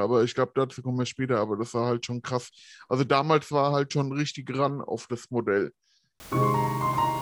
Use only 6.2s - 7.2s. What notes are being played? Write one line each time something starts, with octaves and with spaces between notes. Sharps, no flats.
C3 D#3 G#3 C#6
C6
A#5
A#5
C6
C6
A#5